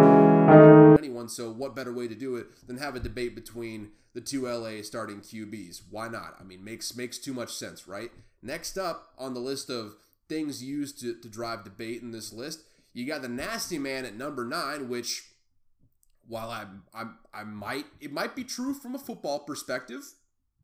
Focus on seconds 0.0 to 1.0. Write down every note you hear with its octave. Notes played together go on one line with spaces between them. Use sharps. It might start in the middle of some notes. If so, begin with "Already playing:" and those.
Already playing: C#3 E3 G#3 C#4 F#4
D#3 A3 D#4